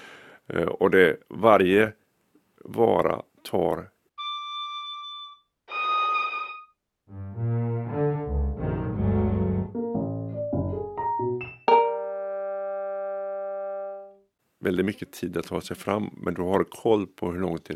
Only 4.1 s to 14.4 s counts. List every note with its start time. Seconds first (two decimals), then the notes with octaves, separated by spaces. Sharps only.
4.18 D6
5.72 D#6
7.08 G2
7.37 A#2
7.90 D3
8.26 C#2
8.57 A#1 F#2 C3 D#3 F#3
8.91 G1 D2 G2 F#3 G#3 A3
9.75 A#3
9.94 A1
10.32 D5
10.53 F#1
10.73 G#4
10.98 A#5
11.19 B2
11.41 E7
11.68 G3 A#4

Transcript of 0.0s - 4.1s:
Eh, och det, varje vara tar